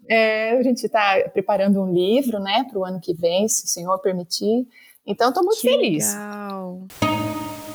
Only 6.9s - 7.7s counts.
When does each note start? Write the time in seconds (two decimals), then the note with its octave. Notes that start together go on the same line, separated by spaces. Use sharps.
7.02 D#4